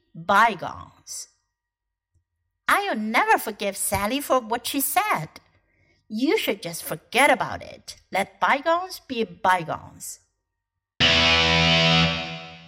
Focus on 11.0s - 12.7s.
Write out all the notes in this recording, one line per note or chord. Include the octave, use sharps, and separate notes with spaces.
E2 E3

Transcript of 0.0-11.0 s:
bygones. I'll never forgive Sally for what she said. You should just forget about it. Let bygones be bygones.